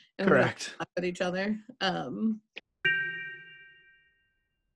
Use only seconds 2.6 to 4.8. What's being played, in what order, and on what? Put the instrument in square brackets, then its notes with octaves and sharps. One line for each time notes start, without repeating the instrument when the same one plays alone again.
[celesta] G6 A#6 D7 F7